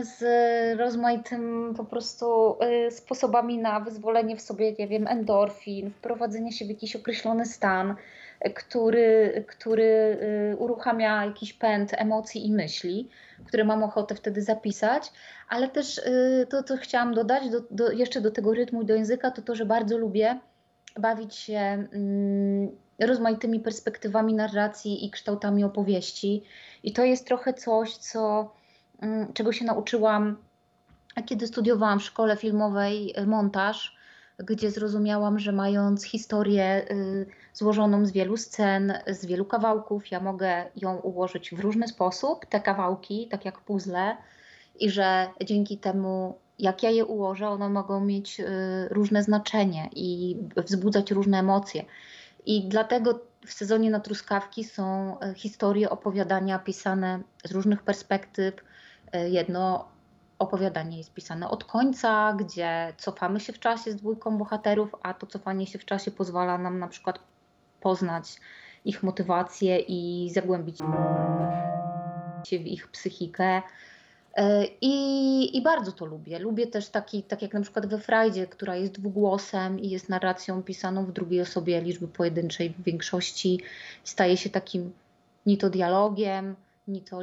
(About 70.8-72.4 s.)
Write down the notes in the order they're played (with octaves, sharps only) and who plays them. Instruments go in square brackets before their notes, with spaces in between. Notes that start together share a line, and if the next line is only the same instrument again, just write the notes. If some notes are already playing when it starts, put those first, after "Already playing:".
Already playing: [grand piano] D#3 E3
[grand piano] F3 [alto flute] D#5
[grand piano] E3
[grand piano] F3 [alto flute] D#5